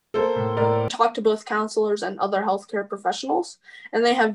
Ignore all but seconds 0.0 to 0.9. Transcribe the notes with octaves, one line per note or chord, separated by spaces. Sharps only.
A#3 A4 C5
A2
A2 A#4 D5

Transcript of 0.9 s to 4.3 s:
talk to both counselors and other healthcare professionals, and they have